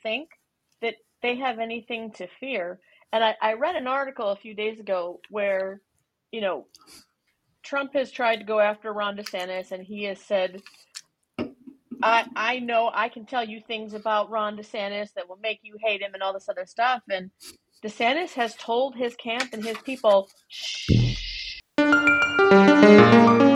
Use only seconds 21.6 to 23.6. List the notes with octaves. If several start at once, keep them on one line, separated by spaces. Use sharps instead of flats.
D4
F6
D7
F6
G4
G3
D4
G#3
A#2
A#3
D6
C#4